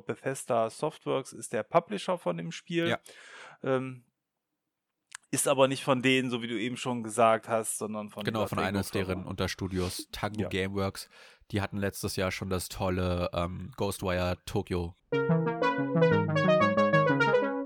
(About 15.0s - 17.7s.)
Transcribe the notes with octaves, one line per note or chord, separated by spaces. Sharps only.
C#3 A#4
E3
A#3
C#4 B4
C#3
E3
B4
G#2 A#4
D#3
C#5
F#3 D#5
G#2 C#5
G#2 C#5
D#3 C#5
C#3 B4
A#4
G#3
B4
C#4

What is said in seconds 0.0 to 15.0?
Bethesda Softworks ist der Publisher von dem Spiel. Ja. Ähm, ist aber nicht von denen, so wie du eben schon gesagt hast, sondern von Genau, von eines deren Unterstudios, Tango ja. Gameworks. Die hatten letztes Jahr schon das tolle ähm, Ghostwire Tokyo